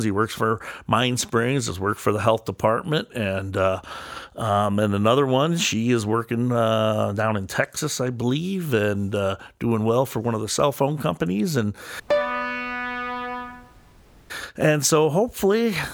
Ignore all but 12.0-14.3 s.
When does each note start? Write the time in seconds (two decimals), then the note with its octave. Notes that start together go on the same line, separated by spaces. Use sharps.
12.10 B3 D5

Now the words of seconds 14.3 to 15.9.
and so hopefully